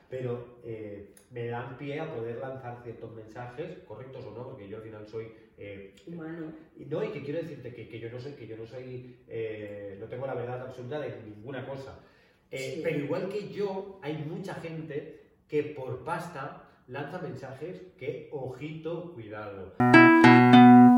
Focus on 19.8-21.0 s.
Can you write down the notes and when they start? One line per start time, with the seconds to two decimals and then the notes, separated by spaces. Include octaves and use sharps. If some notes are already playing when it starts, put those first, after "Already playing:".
Already playing: B2
19.94 E4
20.24 B2
20.53 B3